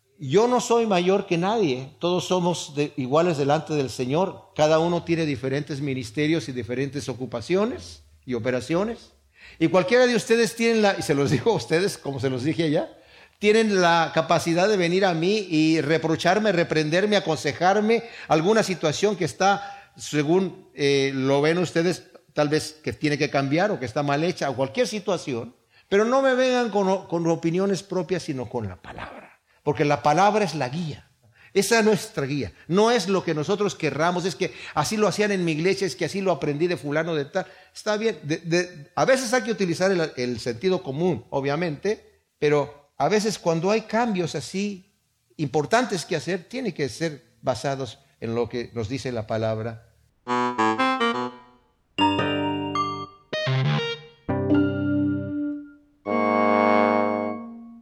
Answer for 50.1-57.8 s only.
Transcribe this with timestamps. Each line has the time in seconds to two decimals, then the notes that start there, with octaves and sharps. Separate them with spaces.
50.28 B2
50.58 A2
50.79 C4
51.00 A#3
51.14 B2
51.98 G2 A#5 F7
52.19 D3 D#5 G5
52.75 D6
53.34 D#5
53.46 C3
53.65 D2
53.79 A#4
54.29 G2 C3 G3
54.50 D4 F6
56.08 G#2 A#3 C#6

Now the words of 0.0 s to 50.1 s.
Yo no soy mayor que nadie, todos somos iguales delante del Señor, cada uno tiene diferentes ministerios y diferentes ocupaciones y operaciones. Y cualquiera de ustedes tienen la, y se los digo a ustedes como se los dije allá, tienen la capacidad de venir a mí y reprocharme, reprenderme, aconsejarme alguna situación que está, según eh, lo ven ustedes, tal vez que tiene que cambiar o que está mal hecha o cualquier situación. Pero no me vengan con, con opiniones propias, sino con la palabra porque la palabra es la guía. Esa es nuestra guía. No es lo que nosotros querramos, es que así lo hacían en mi iglesia, es que así lo aprendí de fulano de tal. Está bien. a veces hay que utilizar el, sentido común, obviamente, pero a veces cuando hay cambios así importantes que hacer, tiene que ser basados en lo que nos dice la palabra